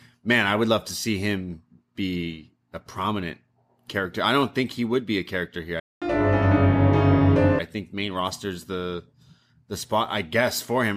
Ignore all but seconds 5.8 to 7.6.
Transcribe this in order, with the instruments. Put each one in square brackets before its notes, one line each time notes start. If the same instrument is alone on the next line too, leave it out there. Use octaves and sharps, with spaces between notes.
[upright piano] F4
[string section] G1 F#2 C#3 E3 [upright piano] D4 E4
[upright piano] C4
C#4
D4
C#4 D#4
C#4 D#4
C4 D4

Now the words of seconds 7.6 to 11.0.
I think main roster's the the spot, I guess, for him.